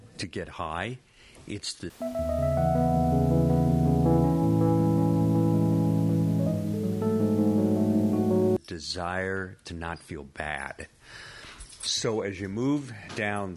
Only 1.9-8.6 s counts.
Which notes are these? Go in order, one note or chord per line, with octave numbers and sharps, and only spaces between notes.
B3 E5
E5
D#2
D#5
C#3 E5
E3 F#5
B3
D#2
C#3
E3
B3
D#2
C#3
E3
C#4
A2
E3
G#3
C#4
A2
E3
G#3
C#4
A2
E3
G#3
C#5
G#2 D#5
G#2
A4
F#3
A3 A4
G#2
G#2
F#3
A3
G#2
G#2 F#4
F#3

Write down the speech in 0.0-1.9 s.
to get high, it's the